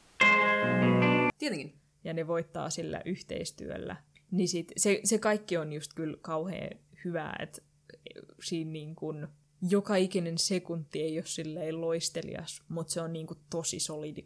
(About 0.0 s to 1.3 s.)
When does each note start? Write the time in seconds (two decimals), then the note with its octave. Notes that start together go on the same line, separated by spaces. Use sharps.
0.21 G#3 C5
0.42 G#3
0.63 B1
0.82 B2
1.02 D4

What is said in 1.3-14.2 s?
Tietenkin. ja ne voittaa sillä yhteistyöllä. Niin sit se, se kaikki on just kyllä kauhean hyvää, että siinä niin kun, joka ikinen sekunti ei ole silleen loistelias, mutta se on niin kun tosi solidi Joo,